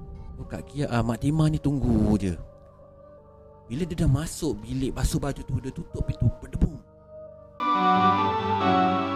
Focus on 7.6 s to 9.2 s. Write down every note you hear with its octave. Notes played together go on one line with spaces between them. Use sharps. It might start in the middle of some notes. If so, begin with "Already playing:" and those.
Already playing: B3 D4
F#3
G2
A3
G2
F#3 C#4 E4
G2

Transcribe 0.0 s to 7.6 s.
So, Kak Kia uh, Mak Timah ni tunggu je Bila dia dah masuk bilik basuh baju tu Dia tutup pintu Berdebum